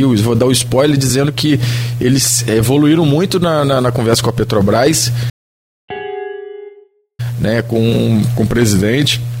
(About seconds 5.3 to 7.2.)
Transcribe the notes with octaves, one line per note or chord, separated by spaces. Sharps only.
G4 G#4 F#5